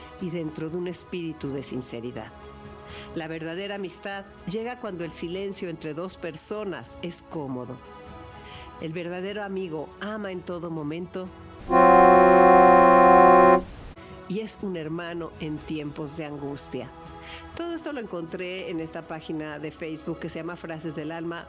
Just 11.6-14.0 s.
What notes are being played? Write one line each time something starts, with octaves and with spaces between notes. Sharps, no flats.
F#3 C4 F4 F#4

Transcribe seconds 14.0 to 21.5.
y es un hermano en tiempos de angustia. Todo esto lo encontré en esta página de Facebook que se llama Frases del Alma.